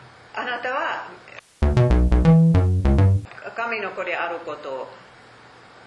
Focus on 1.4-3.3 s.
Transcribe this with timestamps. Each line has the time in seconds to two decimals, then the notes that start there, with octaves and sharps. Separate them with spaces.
1.62 D2
1.77 B2
1.90 B1
2.12 B1
2.25 E3
2.54 F#2
2.85 C#2
2.98 G2